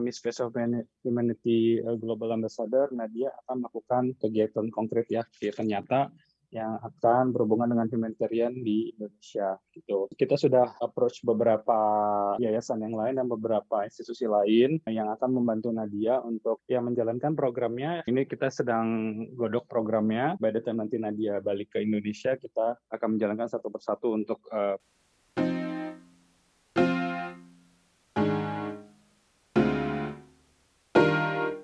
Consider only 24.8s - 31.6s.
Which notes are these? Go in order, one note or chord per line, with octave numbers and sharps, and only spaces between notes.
F3 C4 D#4
F3 C4 F4
G#2 D#3 G#3 D4 G#4
D2 D3 G#3 C4 F4
D#3 G3 D4 F4 A#4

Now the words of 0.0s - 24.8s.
Miss Face of Humanity eh, Global Ambassador, Nadia akan melakukan kegiatan konkret ya, kegiatan nyata yang akan berhubungan dengan humanitarian di Indonesia gitu. Kita sudah approach beberapa yayasan yang lain dan beberapa institusi lain yang akan membantu Nadia untuk ya menjalankan programnya. Ini kita sedang godok programnya. By the time nanti Nadia balik ke Indonesia, kita akan menjalankan satu persatu untuk uh,